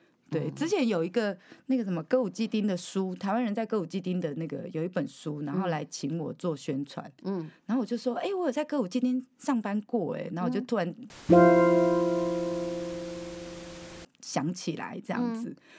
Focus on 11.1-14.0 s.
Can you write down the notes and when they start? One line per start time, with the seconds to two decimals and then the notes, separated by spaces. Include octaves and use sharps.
11.29 F3 E4 F4 C5 F5